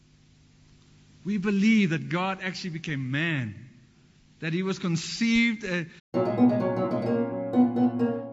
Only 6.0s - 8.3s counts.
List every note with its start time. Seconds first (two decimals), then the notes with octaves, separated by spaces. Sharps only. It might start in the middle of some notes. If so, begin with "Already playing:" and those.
6.14 A#2 F#3
6.25 G#3
6.37 A#2 B3
6.49 G#3
6.60 F#3 C#4
6.76 F#3
6.83 A#2
6.91 G#3
7.02 G#3
7.06 A#3 C#4
7.30 F#3
7.53 A#2 B3
7.76 A#2 B3
7.98 A#3 C#4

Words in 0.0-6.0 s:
We believe that God actually became man, that he was conceived uh,